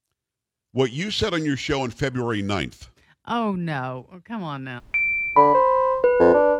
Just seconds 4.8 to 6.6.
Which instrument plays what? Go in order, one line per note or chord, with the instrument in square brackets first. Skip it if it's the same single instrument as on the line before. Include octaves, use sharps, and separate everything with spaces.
[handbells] D7
[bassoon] D3 [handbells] B5
[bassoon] C5
[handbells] B4
[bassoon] F2
D4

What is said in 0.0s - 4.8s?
what you said on your show on February 9th. Oh, no. Oh, come on now.